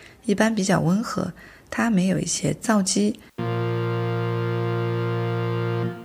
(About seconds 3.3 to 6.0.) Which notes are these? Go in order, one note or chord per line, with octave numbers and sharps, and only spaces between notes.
A#2 F3